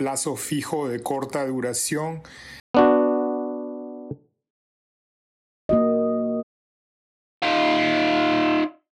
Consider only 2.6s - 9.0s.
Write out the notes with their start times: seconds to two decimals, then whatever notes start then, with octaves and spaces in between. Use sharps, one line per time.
2.74 B3 D4 F#4
5.69 A#3 F#4 D#5
7.43 D#4 F4